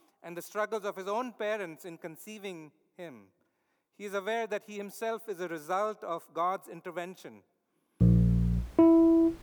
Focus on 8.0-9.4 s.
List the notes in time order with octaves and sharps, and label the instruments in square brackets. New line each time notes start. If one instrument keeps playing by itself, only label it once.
[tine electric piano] A#1
E4